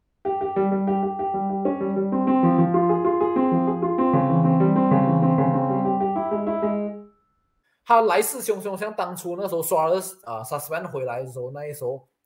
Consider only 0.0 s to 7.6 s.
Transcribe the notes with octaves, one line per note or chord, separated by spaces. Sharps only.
G4
G4
G3
G3
G4
G4
G4
G3
G4
C#4
G3
G3
C4
C4
F3
F3
F4
G#4
F4
G#4
C4
F3
G#4
F4
C4
C#3
E3
C4
G3
C4
C#3
E3
C4
C#3
C4
G3
G4
G4
E4
G#3
E4
G#3